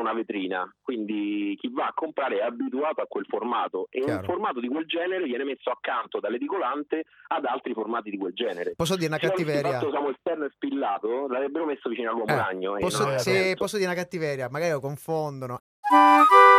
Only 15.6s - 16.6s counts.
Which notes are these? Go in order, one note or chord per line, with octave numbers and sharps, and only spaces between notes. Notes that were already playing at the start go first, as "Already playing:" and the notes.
G#5
D4 G5 B5
D#6
G4 B4 B5 D6